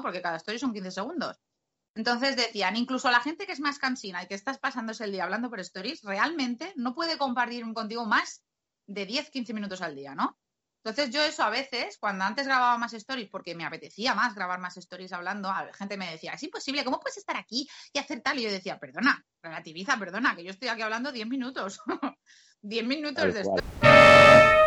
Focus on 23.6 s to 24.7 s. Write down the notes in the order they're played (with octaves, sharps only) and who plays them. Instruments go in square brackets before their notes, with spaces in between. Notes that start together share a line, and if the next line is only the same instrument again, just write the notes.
[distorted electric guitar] A#2 C#3 [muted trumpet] A4 [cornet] D5 [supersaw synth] D#5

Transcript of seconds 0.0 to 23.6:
Porque cada story son 15 segundos. Entonces decían, incluso la gente que es más cansina y que estás pasándose el día hablando por stories, realmente no puede compartir contigo más de 10, 15 minutos al día, ¿no? Entonces yo eso a veces, cuando antes grababa más stories, porque me apetecía más grabar más stories hablando, a la gente me decía, es imposible, ¿cómo puedes estar aquí y hacer tal? Y yo decía, perdona, relativiza, perdona, que yo estoy aquí hablando 10 minutos. 10 minutos Tal de cual.